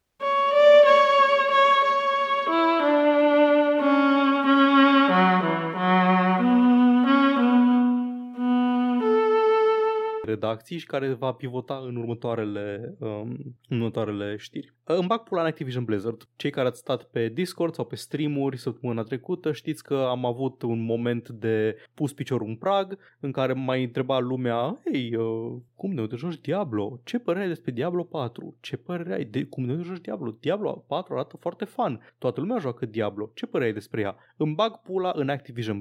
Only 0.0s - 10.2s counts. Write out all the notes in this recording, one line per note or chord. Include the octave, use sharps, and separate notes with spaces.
C#5
D5
C#5
C#5
C#5
E4
D4
C#4
C#4
F#3
E3
F#3
B3
C#4
B3
B3
A4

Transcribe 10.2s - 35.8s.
redacții și care va pivota în următoarele, um, în următoarele știri. Uh, îmi bag pula în Activision Blizzard. Cei care ați stat pe Discord sau pe streamuri săptămâna trecută știți că am avut un moment de pus piciorul în prag în care mai întreba lumea, hei, uh, cum ne te joci Diablo? Ce părere ai despre Diablo 4? Ce părere ai de cum ne te joci Diablo? Diablo 4 arată foarte fun. Toată lumea joacă Diablo. Ce părere ai despre ea? Îmi bag pula în Activision